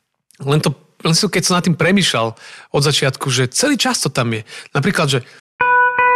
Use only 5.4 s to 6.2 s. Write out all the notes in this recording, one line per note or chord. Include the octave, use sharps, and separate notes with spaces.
B4
B4